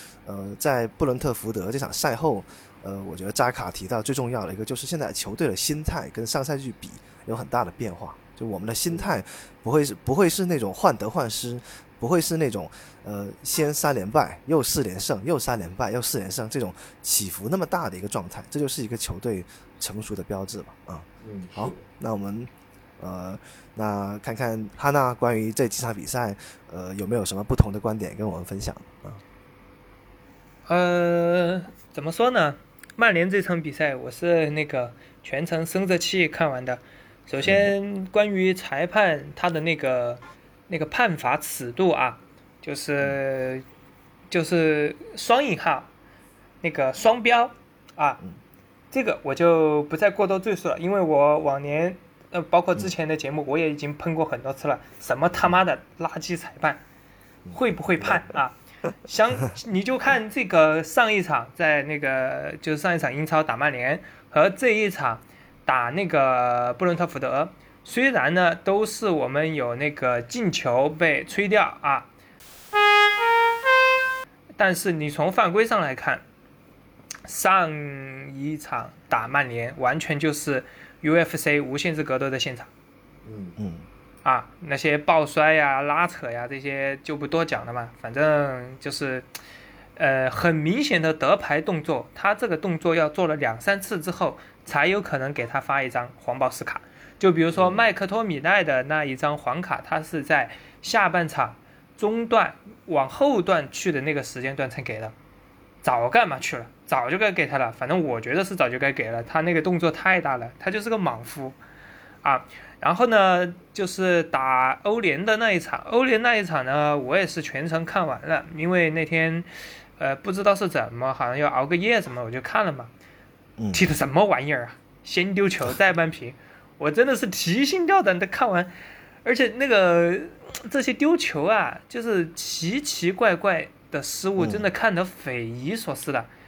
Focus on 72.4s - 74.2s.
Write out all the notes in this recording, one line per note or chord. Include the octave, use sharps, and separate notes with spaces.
G#4
A#4
C5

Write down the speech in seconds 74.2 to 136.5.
但是你从犯规上来看，上一场打曼联完全就是 UFC 无限制格斗的现场。嗯嗯，啊，那些抱摔呀、拉扯呀这些就不多讲了嘛，反正就是，呃，很明显的得牌动作，他这个动作要做了两三次之后，才有可能给他发一张黄宝石卡。就比如说麦克托米奈的那一张黄卡，他是在下半场中段往后段去的那个时间段才给的，早干嘛去了？早就该给他了，反正我觉得是早就该给了。他那个动作太大了，他就是个莽夫啊。然后呢，就是打欧联的那一场，欧联那一场呢，我也是全程看完了，因为那天呃不知道是怎么，好像要熬个夜什么，我就看了嘛。嗯踢的什么玩意儿啊？先丢球再扳平，我真的是提心吊胆的看完，而且那个这些丢球啊，就是奇奇怪怪的失误，嗯真的看得匪夷所思的。